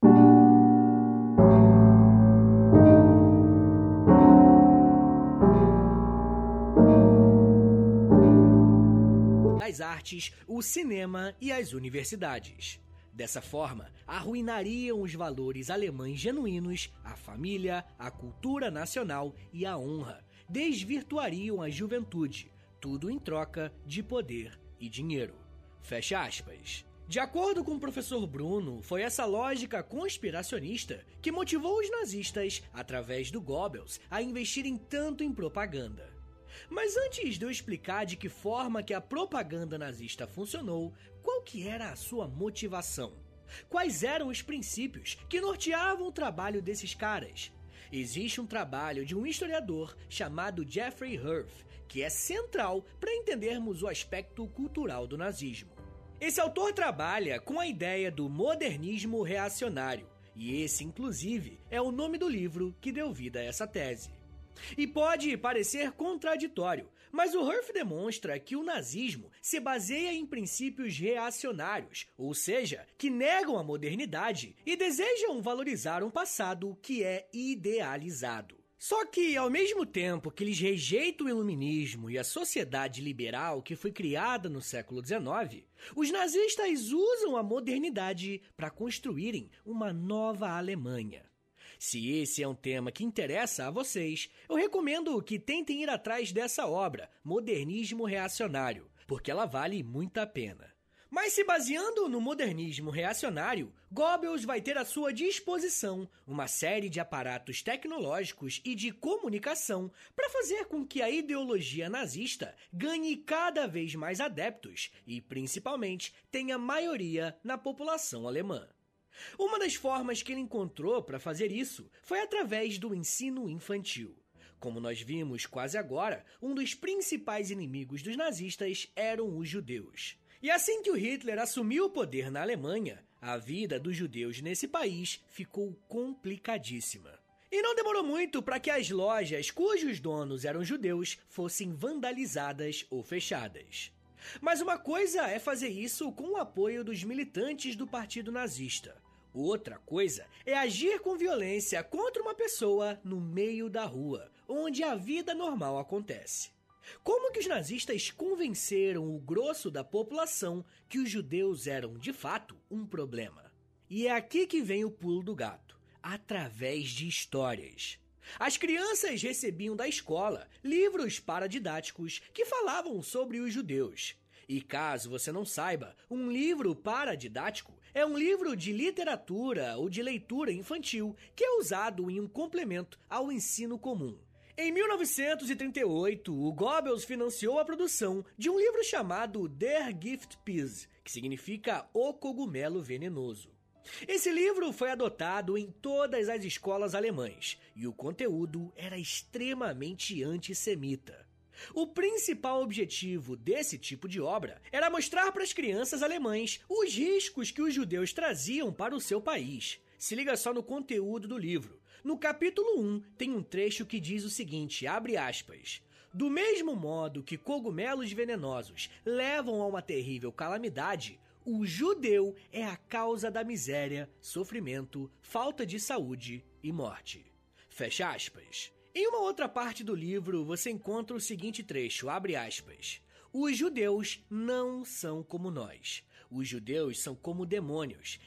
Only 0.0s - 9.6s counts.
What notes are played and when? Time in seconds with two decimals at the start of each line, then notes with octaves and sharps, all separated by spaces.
0.03 A#2 G3 D4 F#4
1.38 A1 A2 F#3
2.72 G2 D#3 A3 D#4
4.07 D2 D3 F#3 C4 F#4
5.41 A#1 A#2 G3
6.76 A2 F#3 A#3 D#4
8.10 A1 A2 G3 D4
9.45 A3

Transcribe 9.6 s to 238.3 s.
as artes, o cinema e as universidades. Dessa forma, arruinariam os valores alemães genuínos, a família, a cultura nacional e a honra, desvirtuariam a juventude, tudo em troca de poder e dinheiro. Fecha aspas. De acordo com o professor Bruno, foi essa lógica conspiracionista que motivou os nazistas, através do Goebbels, a investirem tanto em propaganda. Mas antes de eu explicar de que forma que a propaganda nazista funcionou, que era a sua motivação? Quais eram os princípios que norteavam o trabalho desses caras? Existe um trabalho de um historiador chamado Jeffrey Herf, que é central para entendermos o aspecto cultural do nazismo. Esse autor trabalha com a ideia do modernismo reacionário, e esse, inclusive, é o nome do livro que deu vida a essa tese. E pode parecer contraditório, mas o Herf demonstra que o nazismo se baseia em princípios reacionários, ou seja, que negam a modernidade e desejam valorizar um passado que é idealizado. Só que, ao mesmo tempo que eles rejeitam o iluminismo e a sociedade liberal que foi criada no século XIX, os nazistas usam a modernidade para construírem uma nova Alemanha. Se esse é um tema que interessa a vocês, eu recomendo que tentem ir atrás dessa obra, Modernismo Reacionário, porque ela vale muito a pena. Mas se baseando no modernismo reacionário, Goebbels vai ter à sua disposição uma série de aparatos tecnológicos e de comunicação para fazer com que a ideologia nazista ganhe cada vez mais adeptos e, principalmente, tenha maioria na população alemã. Uma das formas que ele encontrou para fazer isso foi através do ensino infantil. Como nós vimos quase agora, um dos principais inimigos dos nazistas eram os judeus. E assim que o Hitler assumiu o poder na Alemanha, a vida dos judeus nesse país ficou complicadíssima. E não demorou muito para que as lojas cujos donos eram judeus fossem vandalizadas ou fechadas. Mas uma coisa é fazer isso com o apoio dos militantes do partido nazista. Outra coisa é agir com violência contra uma pessoa no meio da rua, onde a vida normal acontece. Como que os nazistas convenceram o grosso da população que os judeus eram, de fato, um problema? E é aqui que vem o pulo do gato através de histórias. As crianças recebiam da escola livros paradidáticos que falavam sobre os judeus. E caso você não saiba, um livro paradidático é um livro de literatura ou de leitura infantil que é usado em um complemento ao ensino comum. Em 1938, o Goebbels financiou a produção de um livro chamado Der Giftpilz, que significa O Cogumelo Venenoso. Esse livro foi adotado em todas as escolas alemãs e o conteúdo era extremamente antissemita. O principal objetivo desse tipo de obra era mostrar para as crianças alemães os riscos que os judeus traziam para o seu país. Se liga só no conteúdo do livro. No capítulo 1 tem um trecho que diz o seguinte, abre aspas: do mesmo modo que cogumelos venenosos levam a uma terrível calamidade, o judeu é a causa da miséria, sofrimento, falta de saúde e morte. Fecha aspas. Em uma outra parte do livro, você encontra o seguinte trecho, abre aspas. Os judeus não são como nós. Os judeus são como demônios,